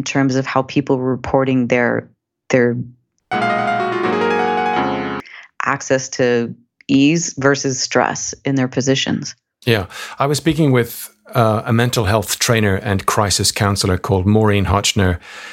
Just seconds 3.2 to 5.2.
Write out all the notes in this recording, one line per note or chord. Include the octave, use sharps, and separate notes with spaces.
B1 A#2 G#3 F#5
F5
D#5
F#5
F5
F#4
F4
G#2 F#3 A#3 F#4
G#4
A#4
G#5
F#5
G#5
F#5
G#5
F2 C#3 F3 G#3 F#5